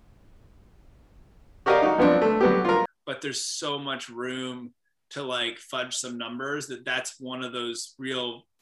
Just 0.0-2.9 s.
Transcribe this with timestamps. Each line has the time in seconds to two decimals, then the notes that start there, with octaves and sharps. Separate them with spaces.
1.66 F#4 G4 A#4 D5 D#5 F5
1.82 D#4 F#4
1.98 F3 B3 C4 D4
2.22 A3
2.40 F#3 B3 G4
2.65 F4 A#4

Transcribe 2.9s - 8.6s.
but there's so much room to like fudge some numbers that that's one of those real